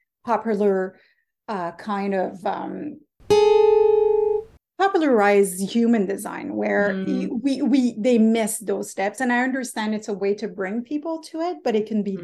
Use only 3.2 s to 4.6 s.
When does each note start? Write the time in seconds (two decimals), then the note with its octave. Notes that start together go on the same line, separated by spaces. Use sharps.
3.30 G#4 A4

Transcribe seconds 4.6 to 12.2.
popularize human design where mm. we we they miss those steps and i understand it's a way to bring people to it but it can be mm.